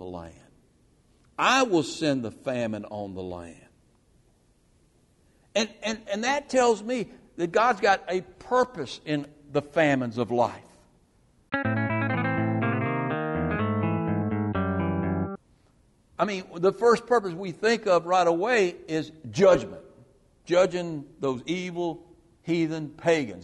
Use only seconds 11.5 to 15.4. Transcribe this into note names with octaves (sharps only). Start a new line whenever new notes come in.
C#4
A2 C4
C#4
A2 E4
C#4
C4
E3 B3
C4
A2
C3 A#3
B3
D#3 A#3
D#3
E2
G#3
G#2 A3
E3
G#2
G#2
F#2 G3
E3
F#2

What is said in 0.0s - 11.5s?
the land. I will send the famine on the land. And, and, and that tells me that God's got a purpose in the famines of life.